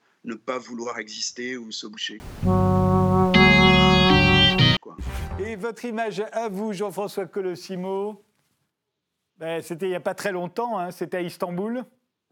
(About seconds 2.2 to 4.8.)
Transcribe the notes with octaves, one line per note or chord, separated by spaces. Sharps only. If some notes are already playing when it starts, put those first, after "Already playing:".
G1 F#3
D2 G#3 A#3 G#4
G1 C#2 D4 G4
G1 B2 D#3 A#4 D#5